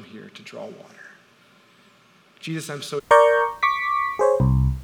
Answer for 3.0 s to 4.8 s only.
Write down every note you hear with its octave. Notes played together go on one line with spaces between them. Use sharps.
A#4 D5 A#5 C#6 G6
C#6 D6 B6
G#4 C5 C#5
C2